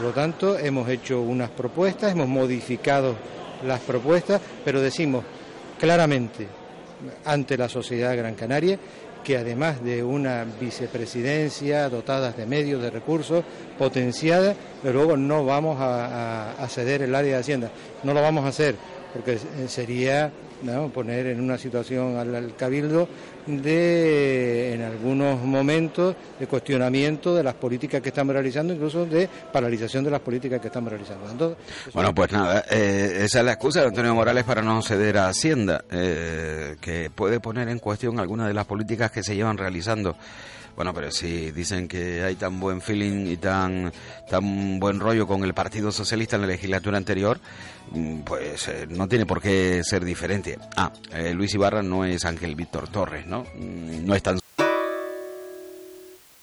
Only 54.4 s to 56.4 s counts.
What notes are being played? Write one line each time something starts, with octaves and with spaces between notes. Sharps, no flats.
E4 F#4 D5 D#5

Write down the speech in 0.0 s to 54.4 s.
lo tanto, hemos hecho unas propuestas, hemos modificado las propuestas, pero decimos claramente ante la sociedad gran canaria que además de una vicepresidencia dotada de medios, de recursos, potenciada, luego no vamos a ceder el área de Hacienda. No lo vamos a hacer porque sería poner en una situación al, cabildo de, en algunos momentos, de cuestionamiento de las políticas que estamos realizando, incluso de paralización de las políticas que estamos realizando. bueno, pues nada, eh, esa es la excusa de Antonio Morales para no ceder a Hacienda, eh, que puede poner en cuestión algunas de las políticas que se llevan realizando. Bueno, pero si dicen que hay tan buen feeling y tan, tan buen rollo con el Partido Socialista en la legislatura anterior, mm, pues eh, no tiene por qué ser diferente. Ah, eh, Luis Ibarra no es Ángel Víctor Torres, ¿no? Mm, no es tan